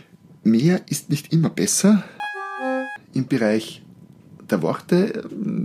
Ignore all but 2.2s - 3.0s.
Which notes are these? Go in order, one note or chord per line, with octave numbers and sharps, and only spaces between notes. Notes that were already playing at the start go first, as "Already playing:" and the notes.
Already playing: G#5
G4
C4